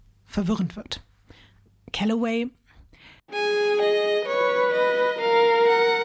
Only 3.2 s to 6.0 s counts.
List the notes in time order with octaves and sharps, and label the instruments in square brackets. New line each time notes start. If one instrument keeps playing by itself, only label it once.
[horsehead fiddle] G#4 [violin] G#5
[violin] D#5
[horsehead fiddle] B4 [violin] C#5
[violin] D#5
[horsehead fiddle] A#4 [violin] F5
[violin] F#5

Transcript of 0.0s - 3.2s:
verwirrend wird. Calloway